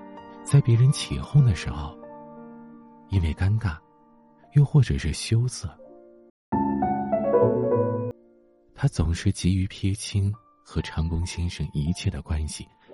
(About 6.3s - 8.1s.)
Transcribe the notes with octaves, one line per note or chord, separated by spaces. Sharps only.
C#2 A5
C#2 F#5
A3 E5
C#5
B4
B2 A4
C#5
A2 B4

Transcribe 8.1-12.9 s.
她总是急于撇清。”和长工先生一切的关系，